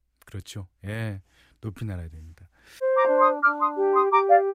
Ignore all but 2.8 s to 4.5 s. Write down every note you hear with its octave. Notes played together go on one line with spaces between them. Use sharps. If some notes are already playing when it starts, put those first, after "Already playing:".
Already playing: C5
A#5 D6
D4
C6 D#6
D4 D6 F6
C6 D#6
G4
C6 D#6
G4 A#5 D6
D5 F5